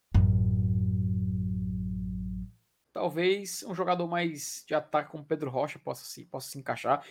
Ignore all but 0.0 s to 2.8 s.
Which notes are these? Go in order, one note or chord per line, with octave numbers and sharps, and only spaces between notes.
A1 F#2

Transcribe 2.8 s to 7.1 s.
Talvez um jogador mais de ataque como Pedro Rocha possa se, possa se encaixar.